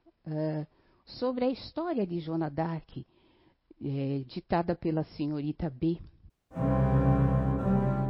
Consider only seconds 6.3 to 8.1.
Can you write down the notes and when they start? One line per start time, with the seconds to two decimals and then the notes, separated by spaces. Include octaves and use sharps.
6.55 C2 C#3 E3 G3 C4
7.59 F#1 C3 G3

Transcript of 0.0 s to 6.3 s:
uh, sobre a história de Joana d'Arc, é, ditada pela senhorita B,